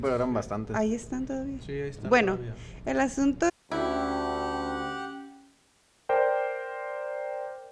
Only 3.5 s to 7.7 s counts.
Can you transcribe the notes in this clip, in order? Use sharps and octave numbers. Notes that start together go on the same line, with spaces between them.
D2 C#4 E4 G4 F#5 G5
A#4 C5 D5 G5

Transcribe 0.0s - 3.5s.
pero eran bastantes. Ahí están todavía. Sí, ahí está. Bueno, todavía. El asunto